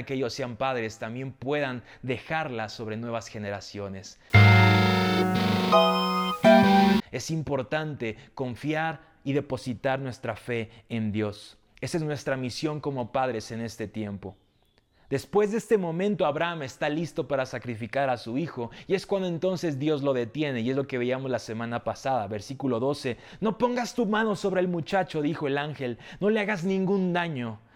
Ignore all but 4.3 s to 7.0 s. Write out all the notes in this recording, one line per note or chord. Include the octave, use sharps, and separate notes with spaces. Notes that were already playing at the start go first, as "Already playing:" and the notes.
G#2 F#3 A4 A#4 F5
F#4
G#3 A#3
B4 E5 G#5 C6 D#6
G3 A#3 E5 F5 G5
A3 F#4 B4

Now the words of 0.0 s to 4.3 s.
que ellos sean padres también puedan dejarla sobre nuevas generaciones.